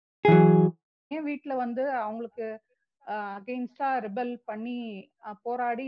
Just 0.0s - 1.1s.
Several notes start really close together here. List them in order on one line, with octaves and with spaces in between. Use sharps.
G#4 E3 F#3